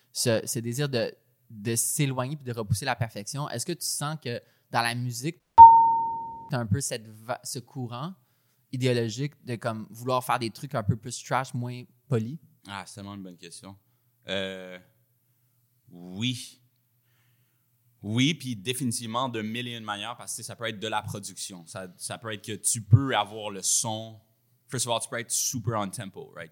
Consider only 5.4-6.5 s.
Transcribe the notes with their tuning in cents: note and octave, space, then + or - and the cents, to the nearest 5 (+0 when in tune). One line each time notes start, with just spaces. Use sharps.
A#5 -35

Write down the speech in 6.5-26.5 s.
tu as un peu cette ce courant idéologique de comme vouloir faire des trucs un peu plus trash, moins polis? Ah, c'est tellement une bonne question. Euh, oui. Oui, puis définitivement de mille et une manières, parce que ça peut être de la production. Ça, ça peut être que tu peux avoir le son. First of all, tu peux être super on tempo, right?